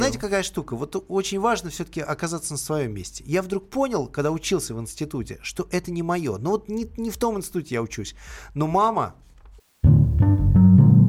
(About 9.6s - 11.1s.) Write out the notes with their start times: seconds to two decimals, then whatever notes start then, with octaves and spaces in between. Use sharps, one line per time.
9.84 E2 A2 D3
10.03 D1
10.20 G2 D4
10.38 F#1
10.54 G2 F#3
10.78 A#2 D3 F#3 G#3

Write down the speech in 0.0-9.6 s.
знаете, какая штука? Вот очень важно все-таки оказаться на своем месте. Я вдруг понял, когда учился в институте, что это не мое. Ну вот не, не в том институте я учусь. Но мама